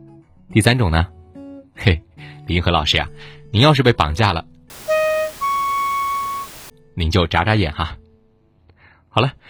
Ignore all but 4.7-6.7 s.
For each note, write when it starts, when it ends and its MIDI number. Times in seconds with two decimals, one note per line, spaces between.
4.88 5.25 75
5.41 6.42 85